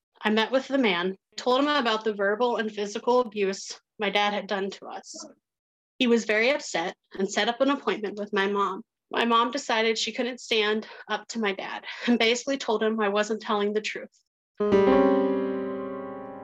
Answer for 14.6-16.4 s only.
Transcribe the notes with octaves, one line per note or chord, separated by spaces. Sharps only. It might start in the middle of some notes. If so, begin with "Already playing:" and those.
Already playing: G#3
G3
C4
C#4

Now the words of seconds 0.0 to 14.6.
I met with the man, told him about the verbal and physical abuse my dad had done to us. He was very upset and set up an appointment with my mom. My mom decided she couldn't stand up to my dad and basically told him I wasn't telling the truth.